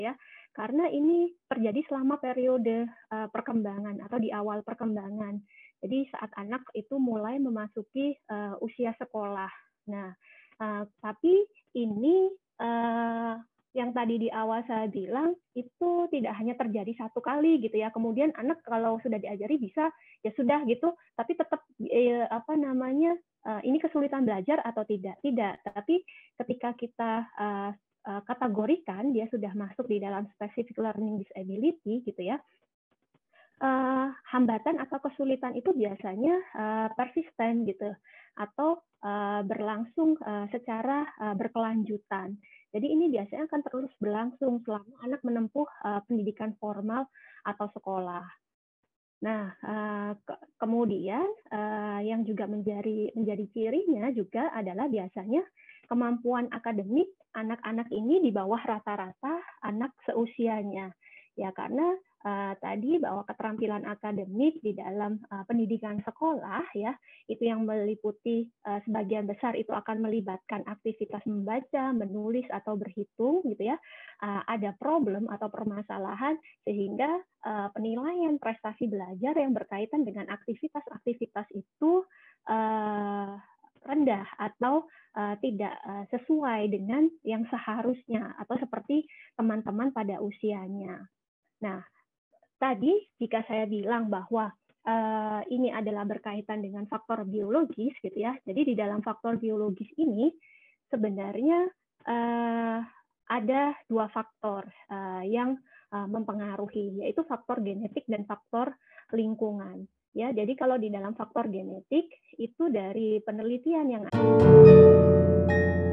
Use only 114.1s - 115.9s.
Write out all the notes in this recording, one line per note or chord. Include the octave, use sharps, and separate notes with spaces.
A#2 A3 A#3 D4
F2 B2 D3 F#3
D5 D#5 D#6
G#5 A#6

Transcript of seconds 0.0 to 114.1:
ya karena ini terjadi selama periode perkembangan atau di awal perkembangan jadi saat anak itu mulai memasuki uh, usia sekolah. Nah, uh, tapi ini uh, yang tadi di awal saya bilang itu tidak hanya terjadi satu kali gitu ya. Kemudian anak kalau sudah diajari bisa ya sudah gitu, tapi tetap eh, apa namanya uh, ini kesulitan belajar atau tidak? Tidak. Tapi ketika kita uh, kategorikan dia sudah masuk di dalam specific learning disability gitu ya uh, hambatan atau kesulitan itu biasanya uh, persisten gitu atau uh, berlangsung uh, secara uh, berkelanjutan. Jadi ini biasanya akan terus berlangsung selama anak menempuh uh, pendidikan formal atau sekolah. Nah, uh, ke kemudian uh, yang juga menjadi menjadi cirinya juga adalah biasanya kemampuan akademik anak-anak ini di bawah rata-rata anak seusianya. Ya, karena uh, tadi bahwa keterampilan akademik di dalam uh, pendidikan sekolah ya itu yang meliputi uh, sebagian besar itu akan melibatkan aktivitas membaca, menulis atau berhitung gitu ya. Uh, ada problem atau permasalahan sehingga uh, penilaian prestasi belajar yang berkaitan dengan aktivitas-aktivitas itu uh, rendah atau uh, tidak uh, sesuai dengan yang seharusnya atau seperti teman-teman pada usianya. Nah, tadi jika saya bilang bahwa uh, ini adalah berkaitan dengan faktor biologis gitu ya. Jadi di dalam faktor biologis ini sebenarnya uh, ada dua faktor uh, yang uh, mempengaruhi yaitu faktor genetik dan faktor lingkungan. Ya, jadi kalau di dalam faktor genetik itu dari penelitian yang